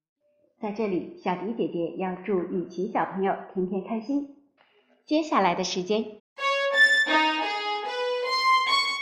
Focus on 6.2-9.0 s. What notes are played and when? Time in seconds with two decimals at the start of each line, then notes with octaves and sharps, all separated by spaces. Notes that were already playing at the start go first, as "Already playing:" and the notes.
6.39 C#5
6.74 A6
7.08 D#4
7.44 G#4
7.86 B4
8.27 C6
8.69 C#6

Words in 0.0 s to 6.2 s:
在这里，小迪姐姐要祝雨琪小朋友天天开心。接下来的时间，